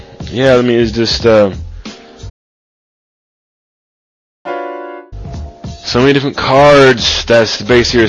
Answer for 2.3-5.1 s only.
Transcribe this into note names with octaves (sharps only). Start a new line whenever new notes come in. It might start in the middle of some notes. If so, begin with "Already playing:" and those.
D4 F4 F#4 B4 C#5 F5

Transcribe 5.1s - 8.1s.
so many different cards. That's the base here.